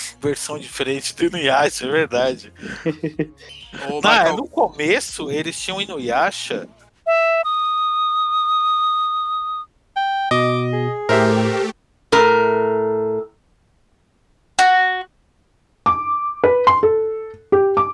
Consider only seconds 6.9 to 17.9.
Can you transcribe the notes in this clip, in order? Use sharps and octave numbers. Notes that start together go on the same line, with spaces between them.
E5
D#6
G5
B2 D#5 D6
G#4
A2 A3 G4 A#4 C5 E5
A2 A#4
F#4
D6
B4
C6
A4
G4
D6